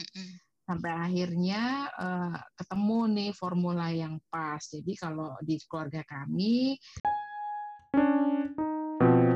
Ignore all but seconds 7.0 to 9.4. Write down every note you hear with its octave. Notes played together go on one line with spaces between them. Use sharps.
G#5
C#4 D4
D#4
B2 F3 C4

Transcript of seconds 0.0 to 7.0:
Mm-mm. Sampai akhirnya eh, ketemu nih formula yang pas. Jadi kalau di keluarga kami